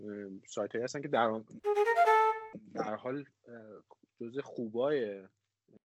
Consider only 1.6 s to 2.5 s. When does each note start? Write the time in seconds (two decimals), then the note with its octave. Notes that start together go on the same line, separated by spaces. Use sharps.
1.65 G#4
1.75 G#4
1.85 A#4
1.96 F5
2.06 A4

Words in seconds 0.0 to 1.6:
سایت هایی هستن که در,